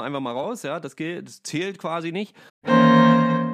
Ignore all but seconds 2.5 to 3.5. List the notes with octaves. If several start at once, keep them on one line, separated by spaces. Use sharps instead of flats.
D#3 E3 A#3 C#4 D#4 C5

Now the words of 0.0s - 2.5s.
wir einfach mal raus. Ja, das geht, das zählt quasi nicht,